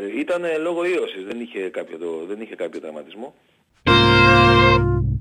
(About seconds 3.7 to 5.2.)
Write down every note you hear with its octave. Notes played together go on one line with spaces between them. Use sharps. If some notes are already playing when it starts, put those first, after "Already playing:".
C2 G#2 A#3 C#4 F4 C5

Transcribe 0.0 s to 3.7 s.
ήταν λόγω ίωσης, δεν είχε κάποιο, το, δεν είχε κάποιο τραυματισμό.